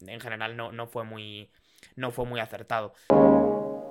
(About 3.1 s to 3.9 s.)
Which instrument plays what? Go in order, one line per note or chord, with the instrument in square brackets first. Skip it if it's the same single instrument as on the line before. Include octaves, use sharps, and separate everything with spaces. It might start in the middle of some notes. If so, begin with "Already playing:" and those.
Already playing: [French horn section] D#2 C#3 G#3 C#4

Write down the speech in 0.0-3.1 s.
en general no, no fue muy no fue muy acertado.